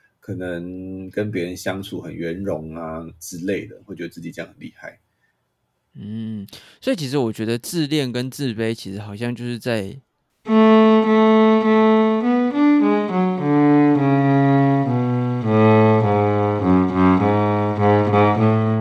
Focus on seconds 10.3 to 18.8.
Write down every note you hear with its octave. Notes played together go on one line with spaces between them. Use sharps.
A3
A3
A3
B3
D4
G#3
F#3
D3
C#3
B2
A2
G#2
F#2
F#2
G#2
G#2
G#2
A2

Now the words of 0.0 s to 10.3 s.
可能跟别人相处很圆融啊之类的，会觉得自己这样很厉害。嗯，所以其实我觉得自恋跟自卑其实好像就是在